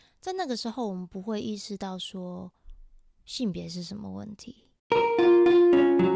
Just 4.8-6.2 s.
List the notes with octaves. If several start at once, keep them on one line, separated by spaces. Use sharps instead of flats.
A#4
F4
F4
C#4
F#3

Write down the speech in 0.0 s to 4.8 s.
在那个时候，我们不会意识到说性别是什么问题。